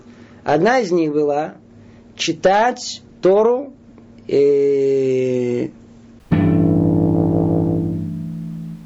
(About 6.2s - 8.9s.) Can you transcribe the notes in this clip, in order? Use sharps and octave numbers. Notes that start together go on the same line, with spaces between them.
A1 G2 E3 A3 D4